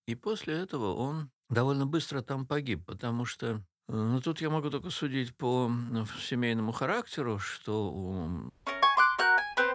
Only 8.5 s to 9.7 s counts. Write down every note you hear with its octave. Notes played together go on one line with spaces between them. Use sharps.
C#4 A#4
G#5 C#6
C6 D6 F#6
F#4 A#4 F#6 G6
G#5
B3 C4 C5